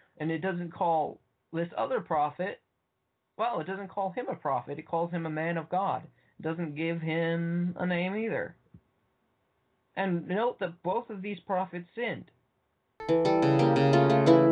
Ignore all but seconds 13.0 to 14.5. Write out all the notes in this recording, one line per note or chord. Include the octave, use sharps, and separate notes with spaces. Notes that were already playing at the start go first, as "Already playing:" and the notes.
Already playing: A4
E3
G3 A4
C#3
A#3 G4
C#3
A3 F4
A3
E3 E4